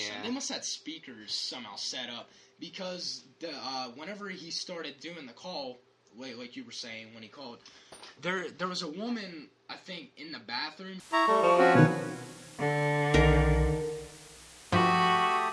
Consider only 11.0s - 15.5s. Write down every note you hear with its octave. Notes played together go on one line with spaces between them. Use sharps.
E4 A#5 C#6
G3 A3
F3
C4 C#4 F#4
B2 D#3 B4 C#5
D3
B1 D#3 A#4
G2 F3 A3 F#4 G4 B5 D#6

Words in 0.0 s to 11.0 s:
something. They must have had speakers somehow set up because the uh, whenever he started doing the call, like, like you were saying when he called, there there was a woman I think in the bathroom.